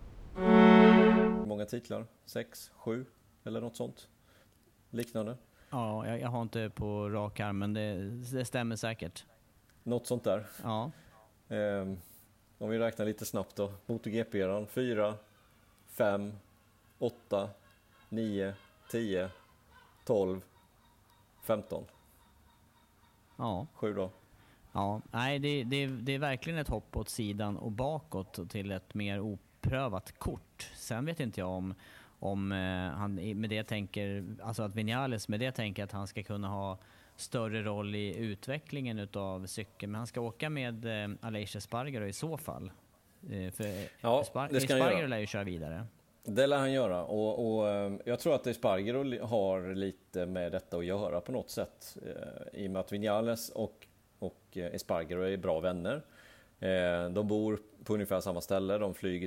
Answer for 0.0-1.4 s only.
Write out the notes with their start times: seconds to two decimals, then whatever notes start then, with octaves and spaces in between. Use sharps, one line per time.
0.40 F#3 A3